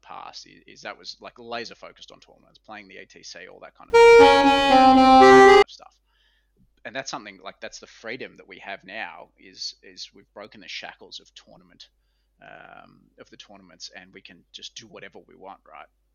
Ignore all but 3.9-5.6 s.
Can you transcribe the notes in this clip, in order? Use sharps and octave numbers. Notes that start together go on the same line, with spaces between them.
A#4
C#4
C#4
C4
C4
G4
G#4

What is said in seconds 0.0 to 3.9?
past. Is, is that was like laser focused on tournaments, playing the ATC, all that kind